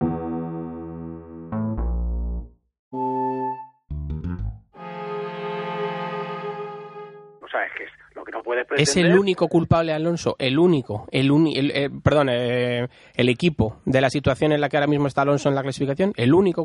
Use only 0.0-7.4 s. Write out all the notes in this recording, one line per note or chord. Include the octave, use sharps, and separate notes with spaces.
E2
A2
A#1
C3 A5
D2
D#2
F2
G#1
D#3 F3 A3 G#4